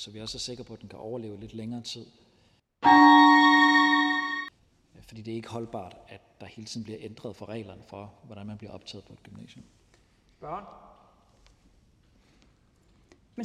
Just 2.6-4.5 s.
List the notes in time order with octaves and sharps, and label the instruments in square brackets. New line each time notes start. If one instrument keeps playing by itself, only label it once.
[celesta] D4 F#5 A#5 [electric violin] C#6 A#6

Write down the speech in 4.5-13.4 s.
Fordi det er ikke holdbart, at der hele tiden bliver ændret for reglerne for, hvordan man bliver optaget på et gymnasium. Børn? Men